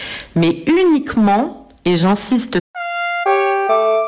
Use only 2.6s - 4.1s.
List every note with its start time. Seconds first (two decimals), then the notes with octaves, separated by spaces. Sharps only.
2.76 F5
3.26 G4 C#5
3.69 A3 D6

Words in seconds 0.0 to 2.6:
Mais uniquement, et j'insiste